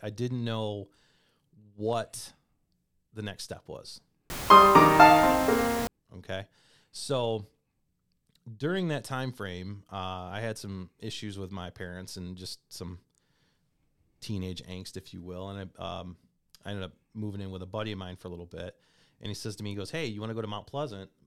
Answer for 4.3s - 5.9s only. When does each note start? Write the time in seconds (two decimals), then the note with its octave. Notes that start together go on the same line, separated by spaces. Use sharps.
4.50 G3 C6 D#6
4.75 D#3 A#5 D6
4.99 D#4 F5 A5
5.23 C4
5.48 A#3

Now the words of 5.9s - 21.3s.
Okay, so during that time frame, uh, I had some issues with my parents and just some teenage angst, if you will, and I, um, I ended up moving in with a buddy of mine for a little bit. And he says to me, he goes, "Hey, you want to go to Mount Pleasant?